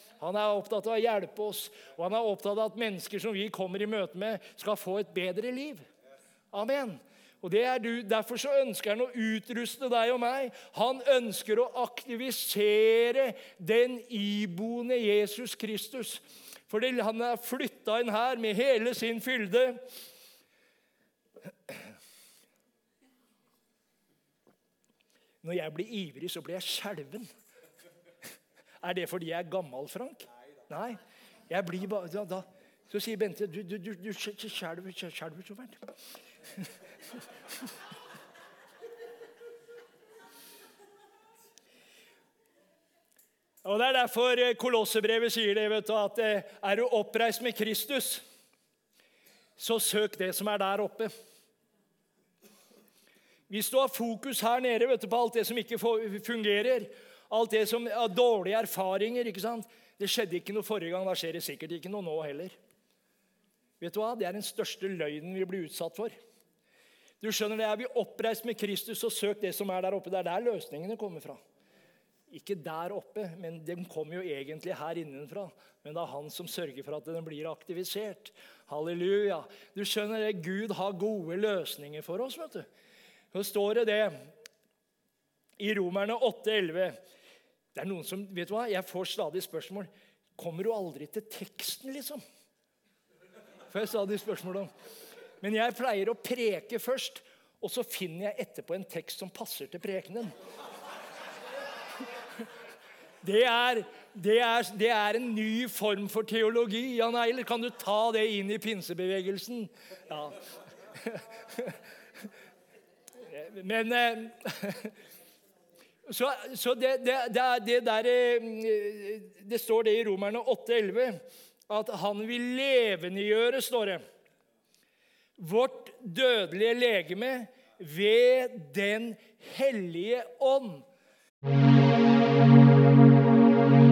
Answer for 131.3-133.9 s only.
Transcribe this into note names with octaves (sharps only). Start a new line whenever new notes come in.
C#3 A#3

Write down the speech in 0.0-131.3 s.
Han er opptatt av å hjelpe oss, og han er opptatt av at mennesker som vi kommer i møte med, skal få et bedre liv. Amen. Og det er du. Derfor så ønsker han å utruste deg og meg. Han ønsker å aktivisere den iboende Jesus Kristus. Fordi han er flytta inn her med hele sin fylde. Når jeg blir ivrig, så blir jeg skjelven. Er det fordi jeg er gammel, Frank? Nei. Jeg blir bare, da, da. Så sier Bente du, du, du, du skjelver så fælt. Og Det er derfor eh, Kolossebrevet sier det, vet du, at eh, er du oppreist med Kristus, så søk det som er der oppe. Hvis du har fokus her nede vet du, på alt det som ikke fungerer, alt det som har dårlige erfaringer ikke sant? Det skjedde ikke noe forrige gang, da skjer det sikkert ikke noe nå heller. Vet du hva? Det er den største løgnen vi blir utsatt for. Du skjønner det, Er vi oppreist med Kristus, og søk det som er der oppe. Det er der løsningene kommer fra. Ikke der oppe, men den kommer jo egentlig her innenfra. Men det er han som sørger for at den blir aktivisert. Halleluja. Du skjønner det, Gud har gode løsninger for oss. vet du. Så står det det i Romerne 8,11. Det er noen som, vet du hva, Jeg får stadig spørsmål. Kommer du aldri til teksten, liksom? Får jeg stadig spørsmål om. Men jeg pleier å preke først, og så finner jeg etterpå en tekst som passer til prekenen. Det er, det, er, det er, en ny form for teologi. Jan Eiler, kan du ta det inn i pinsebevegelsen? Ja. Men eh, Så, så det, det, det, der eh, Det står det i Romerne 8,11 at han vil levendegjøre, står det, vårt dødelige legeme ved Den hellige ånd,